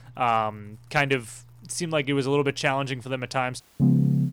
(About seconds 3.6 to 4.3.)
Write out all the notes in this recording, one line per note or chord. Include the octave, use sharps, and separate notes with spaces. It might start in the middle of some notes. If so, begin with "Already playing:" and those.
C#3 F3 G#3 B3